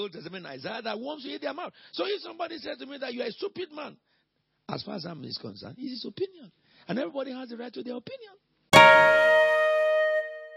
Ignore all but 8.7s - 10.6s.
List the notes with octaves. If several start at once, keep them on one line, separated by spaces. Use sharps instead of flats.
A#4 C#5 D#5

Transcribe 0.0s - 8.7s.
Old Testament, Isaiah, that worms will eat their mouth. So if somebody said to me that you are a stupid man, as far as I'm concerned, it's his opinion. And everybody has the right to their opinion.